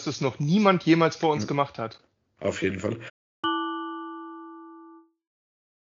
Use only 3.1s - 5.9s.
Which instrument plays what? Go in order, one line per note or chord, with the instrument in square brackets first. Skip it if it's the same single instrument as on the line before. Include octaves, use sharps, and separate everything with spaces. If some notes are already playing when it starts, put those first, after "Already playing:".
[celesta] E4 A5 D6 F#6 F#7 G7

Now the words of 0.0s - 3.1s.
das noch niemand jemals vor uns mhm. gemacht hat. Auf jeden Fall.